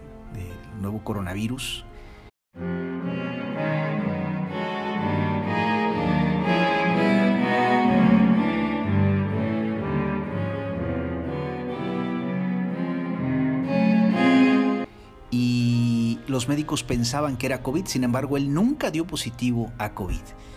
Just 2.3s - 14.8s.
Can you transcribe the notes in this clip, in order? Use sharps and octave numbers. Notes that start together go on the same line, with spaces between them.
F2 C3 F3
B2 G#3 C#4
D#3 G#3 C#4
F#2 D#3 F#3 B3
F3 G#3 C#4 F#4 A4
G2 D#3 G3 A#3 D4
A2 F3 A#3 D#4 G#4
D#2 D#3 F#3 A#3 D4
F3 G#3 C#4 E4 G#4
B2 G3 B3 E4
B2 G#3 B3 D#4 F#4
D2 C#3 F#3 A#3 C#4
E3 A3 D4
G2 D3 G3
A2 E3 A3 C#4
D#2 D3 G3
G#2 F3 G#3 C#4
E2 C3 F3
D3 F#3 B3
B2 F#3 B3 E4 G4
C#3 F#3 B3
F3 G#3 C4
F2 C3 D#3
C#3 F#3 A3 C#4
B2 G#3 C4 F4 G#4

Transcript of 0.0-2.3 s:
del nuevo coronavirus,